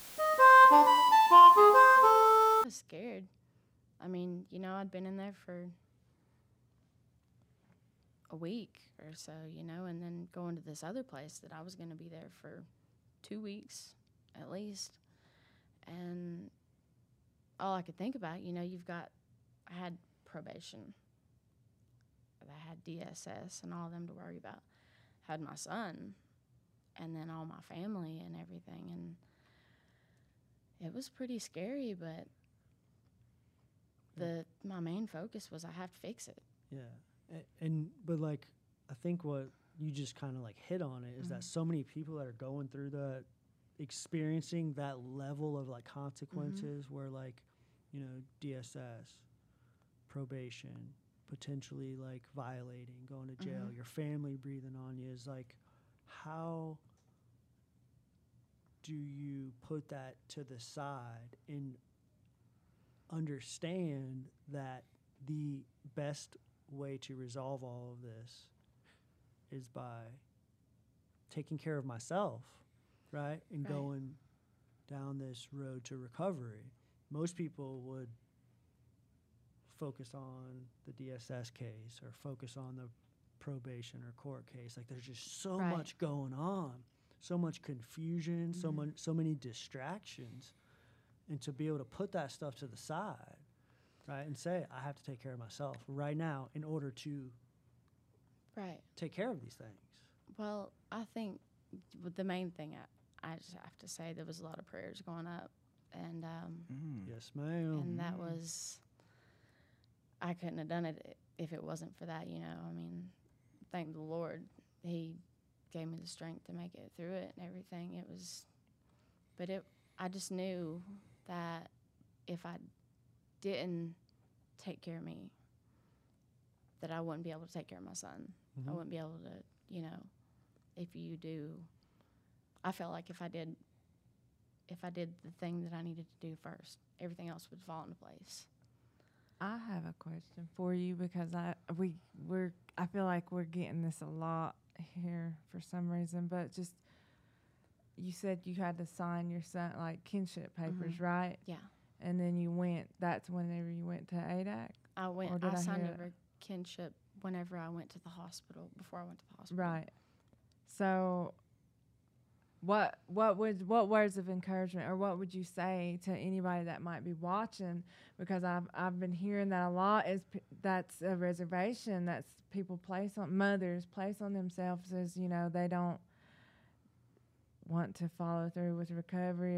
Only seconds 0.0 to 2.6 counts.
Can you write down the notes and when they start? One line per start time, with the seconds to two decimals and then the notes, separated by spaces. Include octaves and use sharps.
0.19 D#5
0.39 C5
0.71 D4
0.86 B5
1.11 A5
1.31 F4
1.57 G#4
1.74 C5
2.03 A4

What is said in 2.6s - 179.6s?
of scared. I mean, you know, I'd been in there for a week or so, you know, and then going to this other place that I was going to be there for two weeks at least. And all I could think about, you know, you've got, I had probation, I had DSS and all of them to worry about. Had my son, and then all my family and everything. And it was pretty scary, but mm. the my main focus was I have to fix it. Yeah, A- and but like I think what you just kind of like hit on it is that mm-hmm. so many people that are going through that, experiencing that level of like consequences mm-hmm. where like, you know, DSS, probation, potentially like violating, going to jail, mm-hmm. your family breathing on you is like, how do you put that to the side and understand that the best way to resolve all of this is by taking care of myself, right? And Right. going down this road to recovery. Most people would focus on the DSS case or focus on the probation or court case. Like there's just so Right. much going on, so much confusion, so Mhm. much, so many distractions, and to be able to put that stuff to the side, right, and say I have to take care of myself right now in order to Right. take care of these things. Well, I think the main thing I, I just have to say there was a lot of prayers going up, and um, Mm. Yes, ma'am. and that was I couldn't have done it if it wasn't for that. You know, I mean, thank the Lord, He gave me the strength to make it through it and everything. It was, but it I just knew that if I didn't take care of me, that I wouldn't be able to take care of my son. I Mhm. wouldn't be able to you know, if you do, I felt like if I did, if I did the thing that I needed to do first, everything else would fall into place. I have a question for you because I we we're I feel like we're getting this a lot here for some reason, but just you said you had to sign your son like kinship papers, Mhm. right? Yeah. And then you went. That's whenever you went to ADAC, I went. I I signed over kinship whenever I went to the hospital. Before I went to the hospital. right? So, what what would what words of encouragement or what would you say to anybody that might be watching? Because I've I've been hearing that a lot. Is p- that's a reservation that's people place on mothers place on themselves as you know they don't want to follow through with recovery